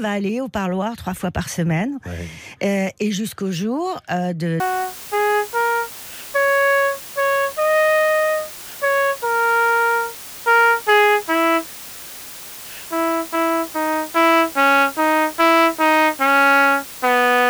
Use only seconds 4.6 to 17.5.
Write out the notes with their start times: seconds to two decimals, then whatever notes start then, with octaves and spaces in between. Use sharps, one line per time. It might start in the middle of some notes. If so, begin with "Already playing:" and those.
Already playing: F#4
5.12 G#4
5.54 A#4
6.35 C#5
7.18 C#5
7.59 D#5
8.83 C#5
9.24 A#4
10.47 A#4
10.88 G#4
11.29 E4
12.92 E4
13.33 E4
13.75 D#4
14.15 E4
14.57 C#4
14.97 D#4
15.39 E4
15.80 D#4
16.21 C#4
17.04 B3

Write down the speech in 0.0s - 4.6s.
va aller au parloir trois fois par semaine, euh, et jusqu'au jour de,